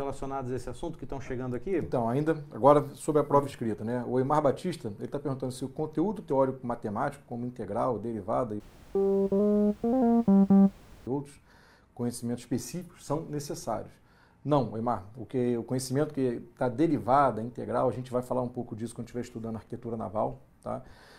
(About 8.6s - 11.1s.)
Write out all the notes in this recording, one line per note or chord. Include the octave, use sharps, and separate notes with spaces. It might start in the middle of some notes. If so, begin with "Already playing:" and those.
G3
G3
G#3
A#3
C4
A#3
G3
G3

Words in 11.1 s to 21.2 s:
outros conhecimentos específicos, são necessários. Não, Emar, o, que, o conhecimento que está derivada, integral, a gente vai falar um pouco disso quando estiver estudando arquitetura naval, Tá?